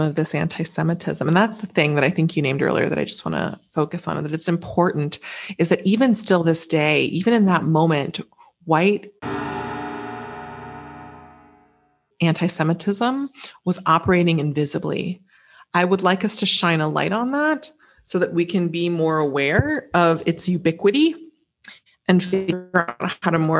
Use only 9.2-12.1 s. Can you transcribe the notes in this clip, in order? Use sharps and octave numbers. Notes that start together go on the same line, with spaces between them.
A#1 E2 D3 G3